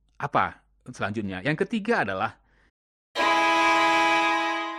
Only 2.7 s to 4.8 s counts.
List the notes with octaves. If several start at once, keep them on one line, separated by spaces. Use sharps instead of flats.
G#3 E4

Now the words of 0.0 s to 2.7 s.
apa selanjutnya? Yang ketiga adalah